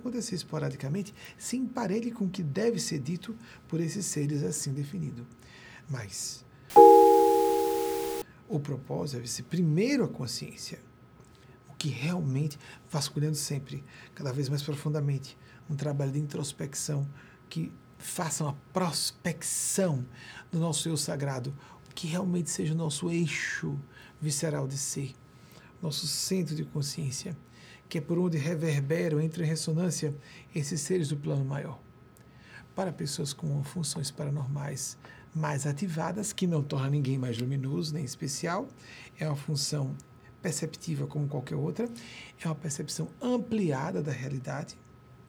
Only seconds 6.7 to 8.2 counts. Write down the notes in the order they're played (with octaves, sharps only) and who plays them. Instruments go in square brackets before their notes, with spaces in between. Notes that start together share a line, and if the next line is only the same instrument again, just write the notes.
[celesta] E4 G4 A#4 G#5